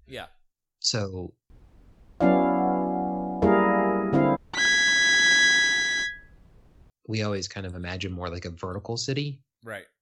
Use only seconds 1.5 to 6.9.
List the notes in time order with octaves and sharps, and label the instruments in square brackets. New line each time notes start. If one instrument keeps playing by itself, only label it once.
[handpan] F#3 B3 C#4 E4 D5 F5
G3 A#3 E4 G#4 A#4 F5
D3 C4 E4 F5
[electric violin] G#6 B6